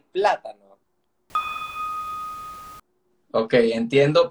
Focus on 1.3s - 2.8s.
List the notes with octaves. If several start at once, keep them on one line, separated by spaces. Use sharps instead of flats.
D#6